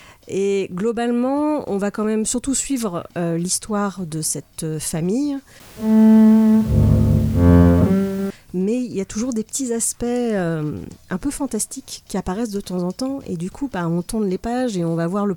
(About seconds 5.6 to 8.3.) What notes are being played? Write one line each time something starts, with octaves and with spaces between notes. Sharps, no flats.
A3
G#1 D2
F2
G3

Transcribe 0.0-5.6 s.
Et globalement, on va quand même surtout suivre euh, l'histoire de cette famille,